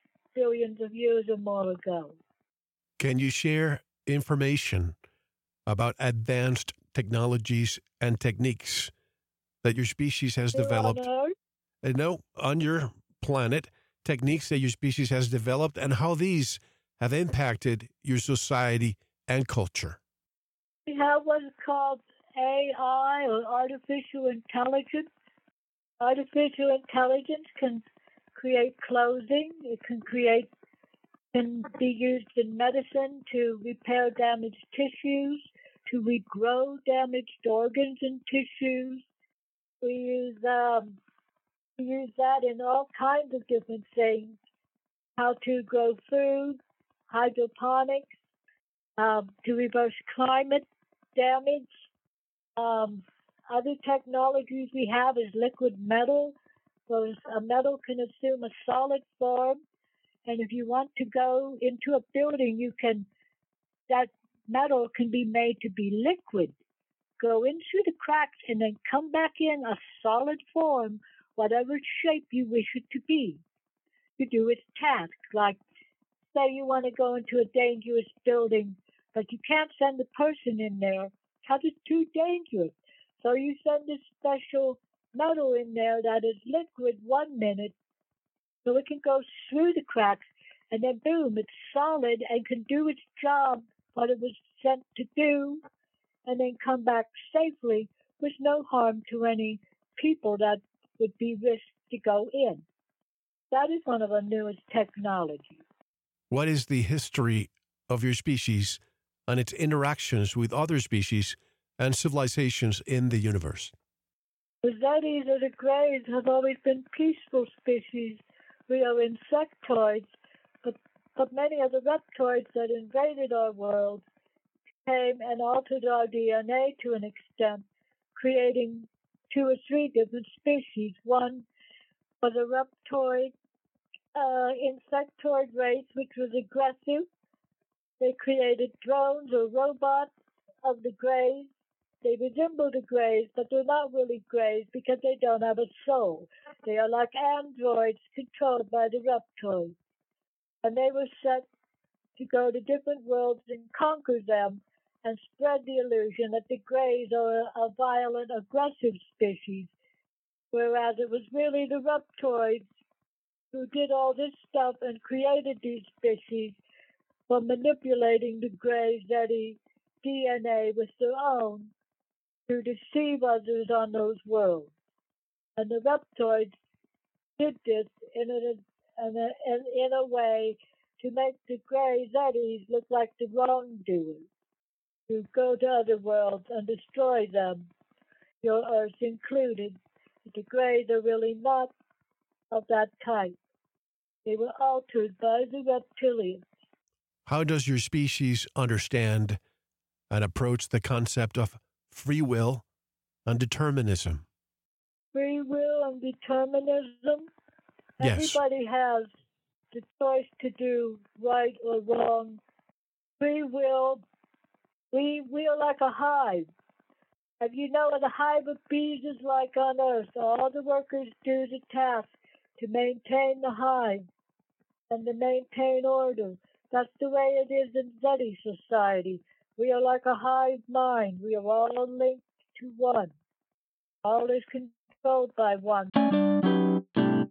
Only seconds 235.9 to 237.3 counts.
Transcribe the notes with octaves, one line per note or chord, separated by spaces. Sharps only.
A3 C#4 D5 G#5
G3 D4 D5
F#3 C#4 D#4 G4 B4
A2 C3 G3 D4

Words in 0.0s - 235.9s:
billions of years or more ago. Can you share information about advanced technologies and techniques that your species has developed? On Earth, Uh, no, on your planet, techniques that your species has developed, and how these have impacted your society and culture? We have what's called AI or artificial intelligence. Artificial intelligence can create clothing, it can create can be used in medicine to repair damaged tissues, to regrow damaged organs and tissues. We use um, we use that in all kinds of different things. How to grow food, hydroponics, um, to reverse climate damage. Um, other technologies we have is liquid metal. So a metal can assume a solid form and if you want to go into a building, you can, that metal can be made to be liquid, go in through the cracks and then come back in a solid form, whatever shape you wish it to be, to do its task. Like, say you want to go into a dangerous building, but you can't send a person in there because it's too dangerous. So you send a special metal in there that is liquid one minute so it can go through the cracks and then boom, it's solid and can do its job, what it was sent to do, and then come back safely with no harm to any people that would be risked to go in. That is one of the newest technologies. What is the history of your species and its interactions with other species and civilizations in the universe? The Zetis or the Greys have always been peaceful species we are insectoids, but, but many of the reptoids that invaded our world came and altered our DNA to an extent, creating two or three different species. One was a reptoid, uh, insectoid race, which was aggressive. They created drones or robots of the greys they resemble the Greys, but they're not really Greys because they don't have a soul. They are like androids controlled by the reptoids. And they were set to go to different worlds and conquer them and spread the illusion that the Greys are a, a violent, aggressive species, whereas it was really the reptoids who did all this stuff and created these species for manipulating the Greys' DNA with their own to deceive others on those worlds. And the reptoids did this in a, in a, in a way to make the Grey Zetis look like the wrongdoers, to go to other worlds and destroy them, your Earth included. The Greys are really not of that type. They were altered by the reptilians. How does your species understand and approach the concept of free will and determinism? Free will and determinism. Yes. Everybody has the choice to do right or wrong. Free will. We we are like a hive. If you know what a hive of bees is like on Earth, all the workers do the task to maintain the hive and to maintain order. That's the way it is in Zeti society. We are like a hive mind. We are all linked to one. All is controlled by one.